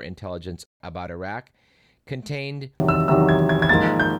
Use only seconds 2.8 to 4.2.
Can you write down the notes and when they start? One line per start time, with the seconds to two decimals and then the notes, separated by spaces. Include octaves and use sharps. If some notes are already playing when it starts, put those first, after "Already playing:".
Already playing: E2 C3 D#3 F#3
2.88 E6
3.08 E2 C3 D#3 F#3 E6
3.29 G#6
3.49 G#6
3.62 G#6
3.69 G#2 F3 A#3 A6
4.00 G6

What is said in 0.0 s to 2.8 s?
intelligence about Iraq contained